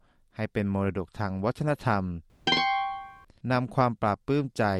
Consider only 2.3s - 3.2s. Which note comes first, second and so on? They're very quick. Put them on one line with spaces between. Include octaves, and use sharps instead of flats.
G5 C6 C#6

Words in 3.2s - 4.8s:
นำความปราบปลื้มใจ